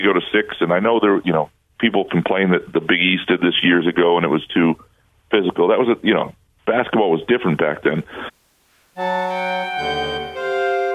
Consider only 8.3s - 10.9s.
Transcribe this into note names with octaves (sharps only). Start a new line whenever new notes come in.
F#3 F#5 A5
G5
D#2 D3 G6
G4 C5 F5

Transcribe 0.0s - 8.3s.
to go to six, and I know there, you know, people complain that the Big East did this years ago and it was too physical. That was, a, you know, basketball was different back then.